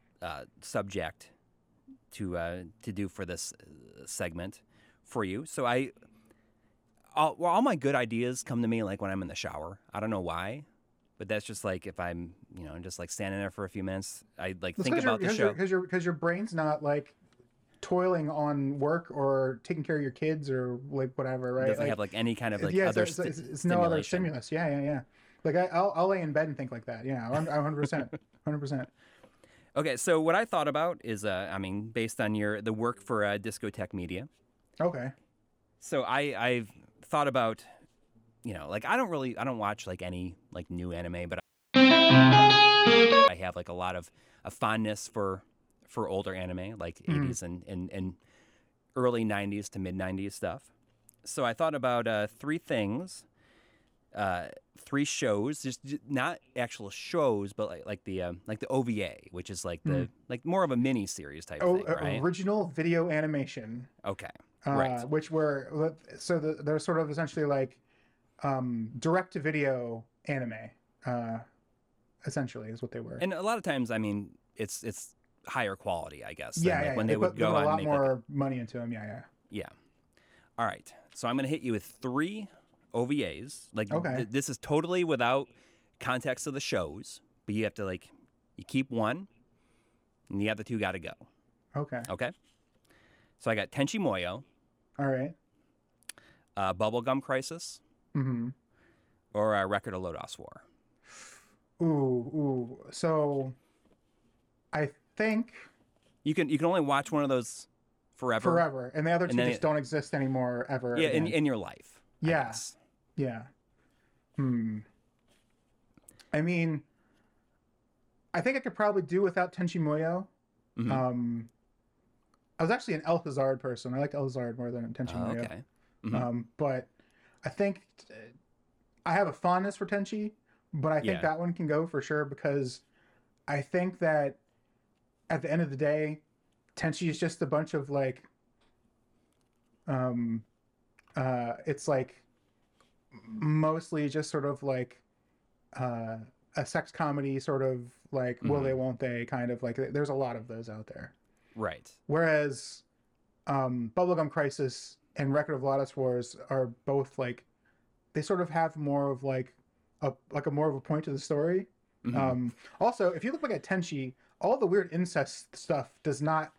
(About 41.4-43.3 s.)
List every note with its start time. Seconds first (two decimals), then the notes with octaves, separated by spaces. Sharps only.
41.76 C4
41.91 E4
42.11 C3
42.33 G#4
42.50 G#4
42.87 A#3
43.12 C#5